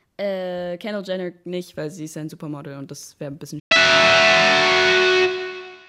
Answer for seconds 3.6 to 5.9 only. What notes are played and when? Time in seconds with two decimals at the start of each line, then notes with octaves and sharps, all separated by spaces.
3.72 F#4 E5